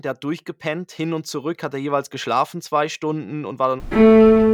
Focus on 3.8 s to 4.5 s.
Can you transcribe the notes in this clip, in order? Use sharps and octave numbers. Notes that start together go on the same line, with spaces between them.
A3